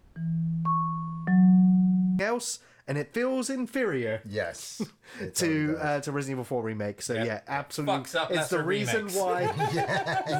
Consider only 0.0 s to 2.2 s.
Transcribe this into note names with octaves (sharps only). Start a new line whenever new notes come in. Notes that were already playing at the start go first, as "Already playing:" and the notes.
E3
C#6
F#3